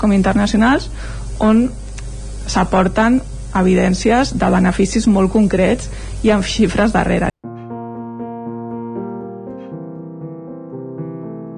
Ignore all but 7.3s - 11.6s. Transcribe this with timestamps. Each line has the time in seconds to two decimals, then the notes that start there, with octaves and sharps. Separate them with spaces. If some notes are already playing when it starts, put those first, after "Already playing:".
7.44 A#2
7.70 A#3
7.95 A#3
8.19 A#3
8.46 A#2
8.71 A#3
8.95 G3
9.21 A#3
9.47 C4
9.71 E3
9.96 E3
10.21 E3
10.48 C4
10.72 C3
10.98 E3
11.23 A3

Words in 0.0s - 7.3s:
com internacionals on s'aporten evidències de beneficis molt concrets i amb xifres darrere.